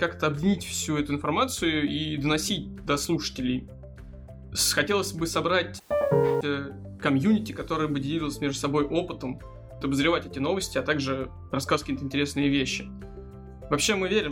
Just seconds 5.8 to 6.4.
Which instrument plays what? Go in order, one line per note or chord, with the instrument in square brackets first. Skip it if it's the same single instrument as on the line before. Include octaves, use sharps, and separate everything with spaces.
[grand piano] D5
C#5
[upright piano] C#3 [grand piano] A#4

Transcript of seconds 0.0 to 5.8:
как-то объединить всю эту информацию и доносить до слушателей. Хотелось бы собрать